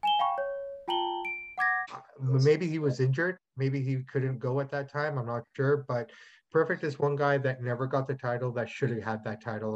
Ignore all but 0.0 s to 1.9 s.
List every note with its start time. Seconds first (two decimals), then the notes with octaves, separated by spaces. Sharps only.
0.03 G#5 E7 G7
0.19 F5 G5 B5 C#6
0.38 C#5
0.88 F4 G5 A5 A#5 F#7 G7
1.25 D7
1.58 F#5 D6 G#6 A#6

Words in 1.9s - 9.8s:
Right? Maybe he was injured. Maybe he couldn't go at that time. I'm not sure, but Perfect is one guy that never got the title that should have had that title